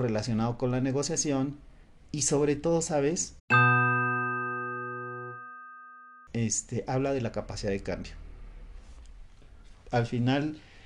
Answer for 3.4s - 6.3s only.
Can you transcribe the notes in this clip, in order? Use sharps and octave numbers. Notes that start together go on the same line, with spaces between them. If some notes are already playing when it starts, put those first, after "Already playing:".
B2 D#6 G6 E7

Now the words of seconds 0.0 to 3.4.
relacionado con la negociación y sobre todo, sabes,